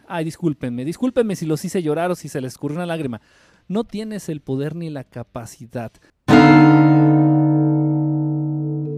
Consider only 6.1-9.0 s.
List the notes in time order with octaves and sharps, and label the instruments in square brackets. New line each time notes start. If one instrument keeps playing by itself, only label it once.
[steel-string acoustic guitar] D3 B3 D#4 A4 F5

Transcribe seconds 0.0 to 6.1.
Ay, discúlpenme, discúlpenme si los hice llorar o si se les escurrió una lágrima. No tienes el poder ni la capacidad